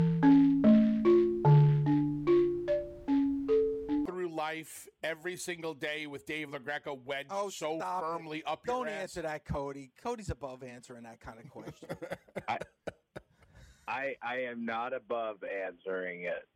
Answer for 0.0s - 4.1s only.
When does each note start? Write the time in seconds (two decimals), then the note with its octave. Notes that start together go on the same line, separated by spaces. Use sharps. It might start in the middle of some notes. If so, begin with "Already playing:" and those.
Already playing: E3
0.23 C#4
0.64 A3
1.05 F4
1.45 D3
1.86 D4
2.27 F4
2.68 D5
3.08 C#4
3.48 A4
3.89 D4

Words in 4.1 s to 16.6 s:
through life every single day with Dave LaGreca wedged Oh, so stop it. firmly up Don't your ass? answer that, Cody. Cody's above answering that kind of question. I I am not above answering it.